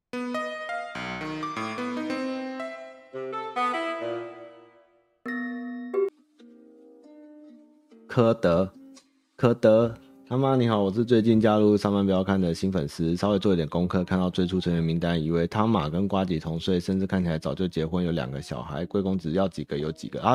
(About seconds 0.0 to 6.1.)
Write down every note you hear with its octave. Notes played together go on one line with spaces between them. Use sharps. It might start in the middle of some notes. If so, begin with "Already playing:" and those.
B3
D#5
F5
B1
D#3
D6
A2
B3
D#4
C4
E5
C3
A4
B3
E4
A#2
B3 A#4 A#6
F#4 G4 B4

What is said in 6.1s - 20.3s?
柯德，柯德，他妈你好，我是最近加入上班不要看的新粉丝，稍微做一点功课，看到最初成员名单，以为汤马跟瓜吉同岁，甚至看起来早就结婚，有两个小孩。贵公子要几个有几个啊？